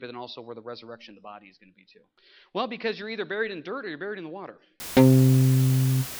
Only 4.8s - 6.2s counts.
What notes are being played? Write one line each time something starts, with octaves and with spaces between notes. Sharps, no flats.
C3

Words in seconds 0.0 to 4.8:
but then also where the resurrection of the body is going to be too. Well, because you're either buried in dirt or you're buried in the water.